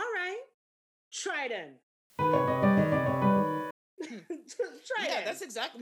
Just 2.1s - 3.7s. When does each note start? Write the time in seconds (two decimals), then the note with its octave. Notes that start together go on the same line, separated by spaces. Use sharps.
2.19 D#3 B4
2.33 C3 C#5
2.47 C3 D#5
2.62 G3 D5
2.77 D#3 D#5
2.92 C3 D5
3.06 C3 C#5
3.21 G3 B4
3.36 D#3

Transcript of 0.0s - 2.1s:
right Try then.